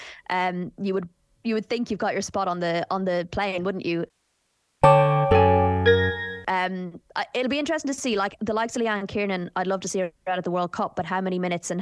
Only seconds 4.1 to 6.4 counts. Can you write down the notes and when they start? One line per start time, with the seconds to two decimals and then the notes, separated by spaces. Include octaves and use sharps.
4.83 D3 C#5 G5 A5 D6
5.31 F#2 A4 G#5
5.86 A#4 G#6 A#6